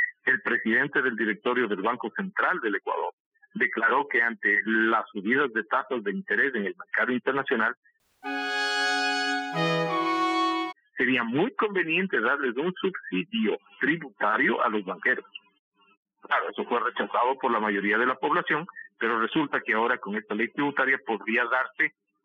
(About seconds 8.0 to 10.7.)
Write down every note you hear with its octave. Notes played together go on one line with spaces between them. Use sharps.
C#4 G#4 F#5 G#5
E3 E4 G#4 D#5
E4 F#4 C#6